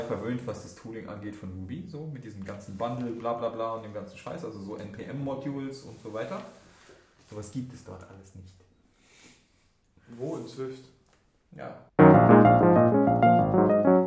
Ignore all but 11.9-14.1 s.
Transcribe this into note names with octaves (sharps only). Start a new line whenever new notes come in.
F#2 D#3 F#3
A#1 F5
A#2 G#3 D#4
A#1 F5
G#2 F3
A#2 D#5
G#3 C#4
A#1 F5
A#2 F3 F5
G#1
G#2 F#3
G#2 D#5
F#3 C#4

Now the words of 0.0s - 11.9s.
verwöhnt, was das Tooling angeht von Ruby, so mit diesem ganzen Bundle, bla bla bla und dem ganzen Scheiß, also so NPM-Modules und so weiter. Sowas gibt es dort alles nicht. Wo in Swift? Ja,